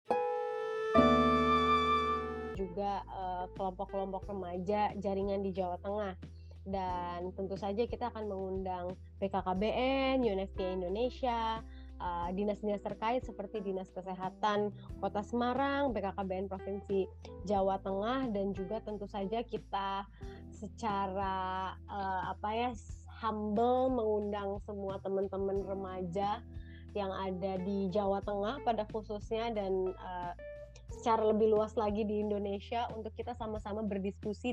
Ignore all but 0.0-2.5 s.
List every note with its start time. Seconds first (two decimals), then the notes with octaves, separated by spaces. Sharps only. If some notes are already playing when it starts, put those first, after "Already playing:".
0.10 A4 B4 G#5
0.95 D#2 B3 D5 E5 D6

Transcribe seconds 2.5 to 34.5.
juga kelompok-kelompok uh, remaja jaringan di Jawa Tengah dan tentu saja kita akan mengundang BKKBN, UNFPA Indonesia, dinas-dinas uh, terkait seperti Dinas Kesehatan Kota Semarang, BKKBN Provinsi Jawa Tengah dan juga tentu saja kita secara uh, apa ya humble mengundang semua teman-teman remaja yang ada di Jawa Tengah pada khususnya dan uh, secara lebih luas lagi di Indonesia untuk kita sama-sama berdiskusi